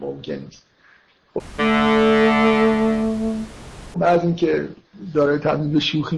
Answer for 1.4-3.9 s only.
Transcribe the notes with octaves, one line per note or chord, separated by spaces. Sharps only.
D3 A3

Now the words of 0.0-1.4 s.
ممکن نیست. خب